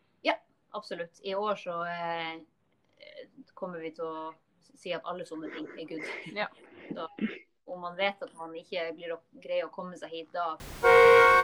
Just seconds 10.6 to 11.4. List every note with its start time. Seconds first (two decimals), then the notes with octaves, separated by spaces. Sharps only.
10.84 F#4 A#4 C5 F#5